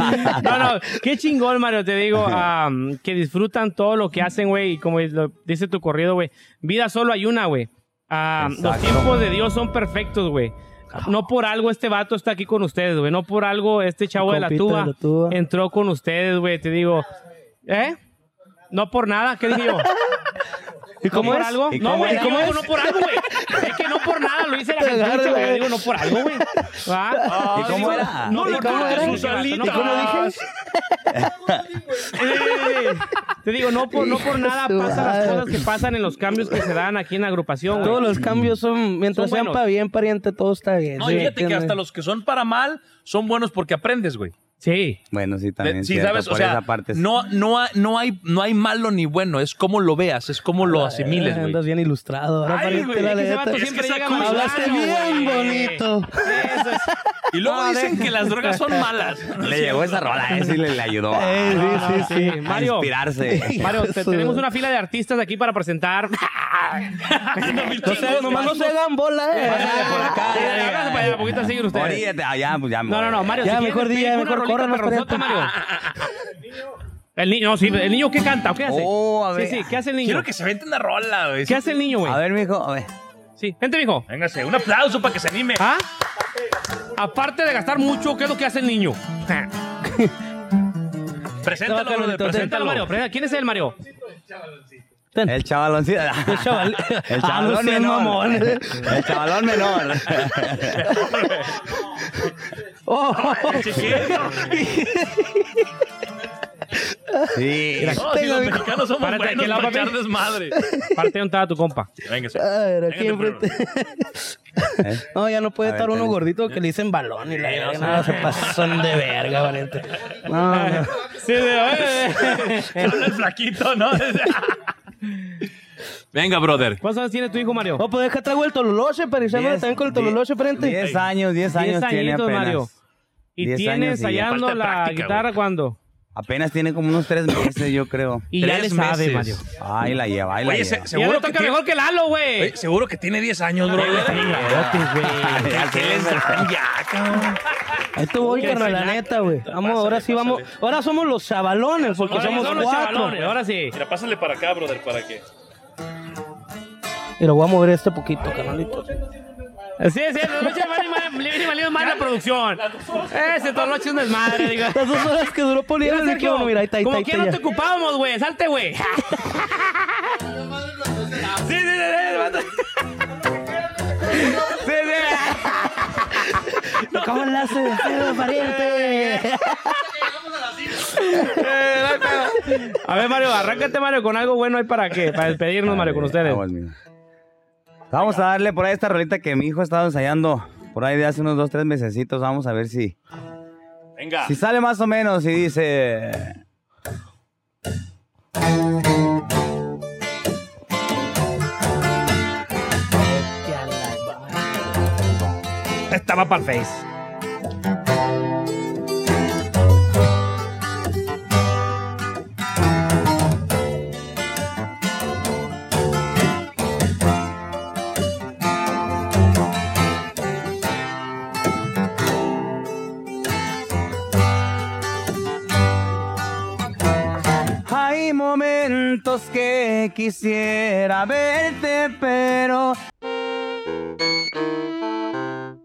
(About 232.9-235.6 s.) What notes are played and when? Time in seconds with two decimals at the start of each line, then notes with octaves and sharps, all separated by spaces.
233.03 C4 A#4
233.66 E2
234.00 E3 C#7
234.35 D#3 E4
234.82 A3
235.13 C3